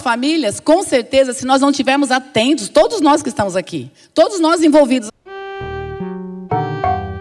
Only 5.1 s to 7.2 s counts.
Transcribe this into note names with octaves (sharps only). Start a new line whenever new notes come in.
G4
D#1
F#3
A#2 D3 D#3 G4 A4 F#5 A#5
E2 G2 F5 F#5 C#6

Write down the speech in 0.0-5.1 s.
famílias, com certeza, se nós não estivermos atentos, todos nós que estamos aqui, todos nós envolvidos